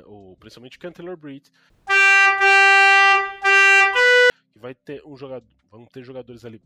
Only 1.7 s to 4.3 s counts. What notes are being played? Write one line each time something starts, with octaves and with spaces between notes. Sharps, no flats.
G4
G4
G4
B4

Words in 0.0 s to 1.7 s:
O, principalmente o Canteller Breed,